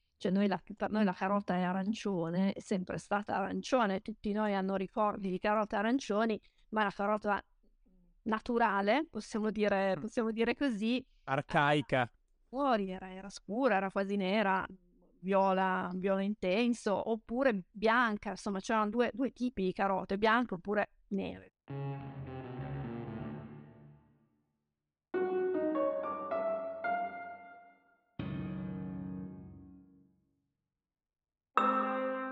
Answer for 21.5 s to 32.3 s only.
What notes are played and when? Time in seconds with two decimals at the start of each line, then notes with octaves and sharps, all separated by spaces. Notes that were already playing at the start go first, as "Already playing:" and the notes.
21.70 C#3
22.00 F1
22.27 C3
22.43 B2
22.59 C#2
22.84 A#2
23.07 A2
23.20 D2
25.14 F#4
25.54 D#4
25.75 C#5
26.03 D6
26.31 E5
26.84 F5
28.19 C#2 F#2 A2 D#3
31.57 C4 E6